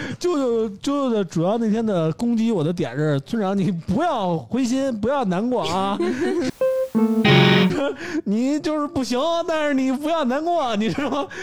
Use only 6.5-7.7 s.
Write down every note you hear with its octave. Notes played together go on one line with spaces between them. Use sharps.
C5
A3 A#3 A4
C#3 F#3 G#3 F4 G5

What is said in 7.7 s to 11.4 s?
你就是不行，但是你不要难过，你知道吗？